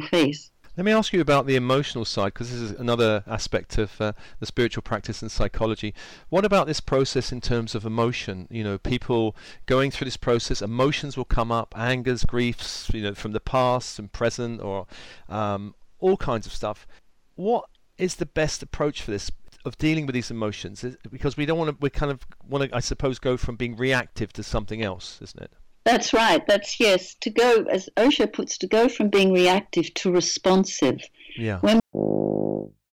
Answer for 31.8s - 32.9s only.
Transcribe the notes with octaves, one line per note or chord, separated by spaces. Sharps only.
G#1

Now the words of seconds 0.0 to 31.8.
face. Let me ask you about the emotional side, because this is another aspect of uh, the spiritual practice and psychology. What about this process in terms of emotion? You know, people going through this process, emotions will come up, angers, griefs, you know, from the past and present, or um, all kinds of stuff. What is the best approach for this? Of dealing with these emotions, because we don't want to. We kind of want to, I suppose, go from being reactive to something else, isn't it? That's right. That's yes. To go, as Osho puts, to go from being reactive to responsive. Yeah. When